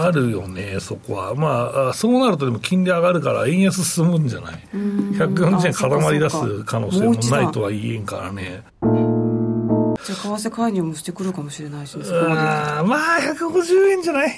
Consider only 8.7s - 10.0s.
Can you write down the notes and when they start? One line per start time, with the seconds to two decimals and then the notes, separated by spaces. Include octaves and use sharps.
8.82 A#2 A3 D#4
9.68 A#2 A3 D#4